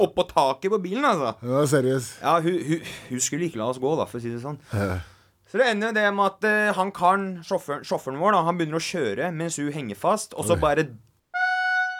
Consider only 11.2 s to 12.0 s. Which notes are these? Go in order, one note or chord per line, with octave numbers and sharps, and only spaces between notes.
F#5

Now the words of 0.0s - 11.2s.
oppå taket på bilen, altså. Ja, seriøst. Ja, hun, hun, hun skulle ikke la oss gå, da, for å si det sånn. Så det ender jo det med at eh, han karen, sjåføren, sjåføren vår, da, han begynner å kjøre mens hun henger fast, og så bare